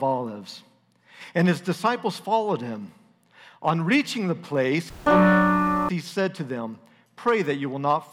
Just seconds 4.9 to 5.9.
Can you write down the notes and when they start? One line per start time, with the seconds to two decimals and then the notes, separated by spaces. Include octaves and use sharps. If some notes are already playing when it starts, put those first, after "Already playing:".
5.06 F#3 D4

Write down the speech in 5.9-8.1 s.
he said to them, Pray that you will not